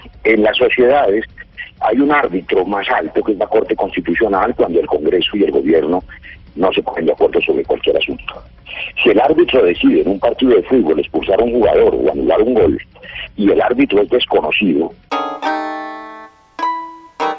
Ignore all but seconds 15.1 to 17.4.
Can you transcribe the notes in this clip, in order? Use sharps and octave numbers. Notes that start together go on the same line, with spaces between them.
D3 D#3 C#4 G#4
A3 D#4 G4 A5
E4 B5
D#3 E3 G3 A3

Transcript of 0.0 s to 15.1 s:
En las sociedades hay un árbitro más alto, que es la Corte Constitucional, cuando el Congreso y el Gobierno no se ponen de acuerdo sobre cualquier asunto. Si el árbitro decide en un partido de fútbol expulsar a un jugador o anular un gol, y el árbitro es desconocido,